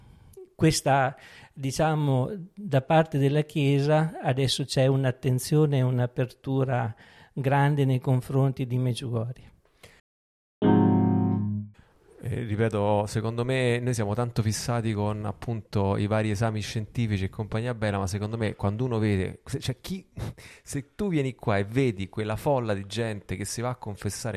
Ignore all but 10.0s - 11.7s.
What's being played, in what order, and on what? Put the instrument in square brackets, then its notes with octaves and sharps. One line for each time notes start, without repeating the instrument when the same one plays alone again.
[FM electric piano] G#2 G#3 [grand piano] C3 F3 F#3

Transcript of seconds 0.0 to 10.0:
questa, diciamo, da parte della Chiesa adesso c'è un'attenzione e un'apertura grande nei confronti di Meggiugorje.